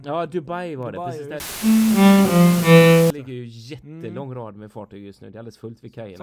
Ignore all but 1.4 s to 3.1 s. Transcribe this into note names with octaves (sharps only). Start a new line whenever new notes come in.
A3
G3
F3
E3